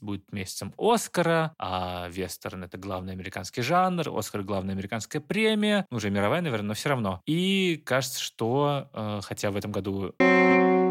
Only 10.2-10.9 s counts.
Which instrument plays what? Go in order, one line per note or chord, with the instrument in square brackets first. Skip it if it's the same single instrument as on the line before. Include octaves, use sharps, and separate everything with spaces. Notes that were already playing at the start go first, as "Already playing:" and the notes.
Already playing: [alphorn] F#3 [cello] C4